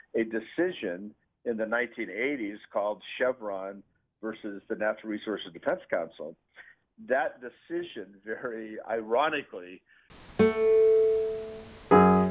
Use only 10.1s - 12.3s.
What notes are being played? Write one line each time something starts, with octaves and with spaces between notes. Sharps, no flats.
A3
F#2 G#4